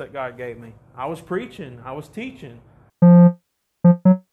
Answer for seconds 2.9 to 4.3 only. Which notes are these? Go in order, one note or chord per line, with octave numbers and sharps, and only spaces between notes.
F3
F3
F#3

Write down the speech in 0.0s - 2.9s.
that God gave me. I was preaching, I was teaching,